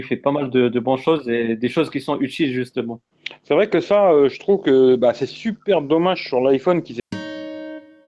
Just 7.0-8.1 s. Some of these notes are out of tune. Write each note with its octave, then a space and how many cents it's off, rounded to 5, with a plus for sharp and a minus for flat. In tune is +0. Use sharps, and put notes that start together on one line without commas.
D#4 +0 C#5 +0